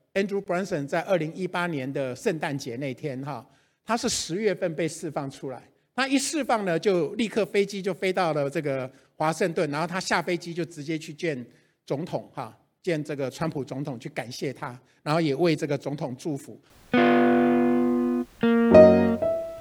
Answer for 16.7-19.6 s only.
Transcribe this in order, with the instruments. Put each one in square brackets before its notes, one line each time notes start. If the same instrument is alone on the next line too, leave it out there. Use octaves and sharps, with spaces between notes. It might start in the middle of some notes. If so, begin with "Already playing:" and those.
[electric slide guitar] B3 F4
A#3
[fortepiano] F#2 D#5
E5